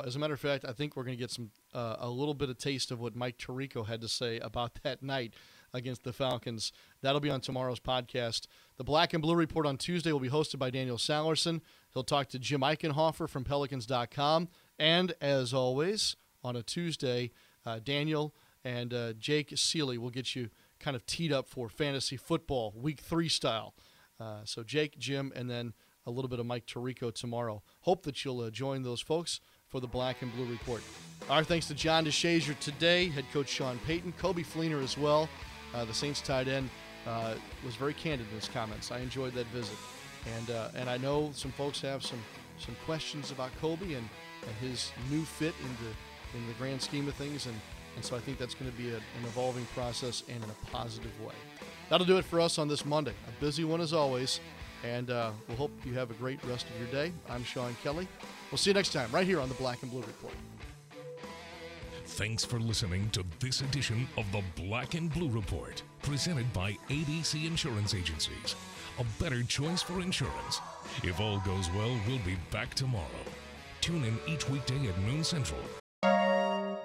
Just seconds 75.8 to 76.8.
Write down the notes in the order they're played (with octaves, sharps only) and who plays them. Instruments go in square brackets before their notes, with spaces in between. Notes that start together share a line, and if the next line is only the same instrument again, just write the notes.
[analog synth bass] G3 [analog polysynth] C#5 F5 [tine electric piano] D#5 [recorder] A#5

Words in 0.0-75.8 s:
As a matter of fact, I think we're going to get some uh, a little bit of taste of what Mike Tirico had to say about that night against the Falcons. That'll be on tomorrow's podcast. The Black and Blue Report on Tuesday will be hosted by Daniel Sallerson. He'll talk to Jim Eichenhofer from Pelicans.com. And as always, on a Tuesday. Uh, Daniel and uh, Jake Seeley will get you kind of teed up for fantasy football, week three style. Uh, so Jake, Jim, and then a little bit of Mike Tirico tomorrow. Hope that you'll uh, join those folks for the Black and Blue Report. Our thanks to John DeShazier today, head coach Sean Payton, Coby Fleener as well. Uh, the Saints tight end uh, was very candid in his comments. I enjoyed that visit, and and I know some folks have some some questions about Coby and, and his new fit into in the grand scheme of things. And, and so I think that's going to be a, an evolving process and in a positive way. That'll do it for us on this Monday. A busy one as always. And uh, we'll hope you have a great rest of your day. I'm Sean Kelly. We'll see you next time right here on the Black and Blue Report. Thanks for listening to this edition of the Black and Blue Report, presented by ABC Insurance Agencies. A better choice for insurance. If all goes well, we'll be back tomorrow. Tune in each weekday at noon central